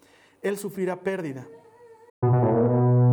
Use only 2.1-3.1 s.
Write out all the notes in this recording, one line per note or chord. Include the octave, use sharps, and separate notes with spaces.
B2
B2
A2
A#2
B2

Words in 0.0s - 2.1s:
él sufrirá pérdida.